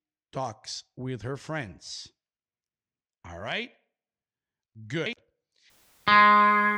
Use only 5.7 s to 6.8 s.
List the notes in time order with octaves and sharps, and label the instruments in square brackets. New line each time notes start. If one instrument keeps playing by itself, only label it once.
[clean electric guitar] G#3